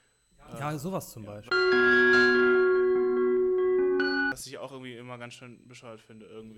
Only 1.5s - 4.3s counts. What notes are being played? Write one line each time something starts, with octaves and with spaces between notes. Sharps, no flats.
F#4 F6
B3 G#6
F#4 G#6
B3 F6
F#4
F#4
F#4
B3
F#4
F#4
F#4
C#4
C#4 F#6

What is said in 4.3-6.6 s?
Was ich auch irgendwie immer ganz schön bescheuert finde, irgendwie.